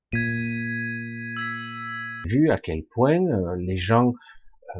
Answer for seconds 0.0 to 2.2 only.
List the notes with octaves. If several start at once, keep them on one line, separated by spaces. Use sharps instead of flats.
A#2 G#6 B6 D#7
E6 G#6 B6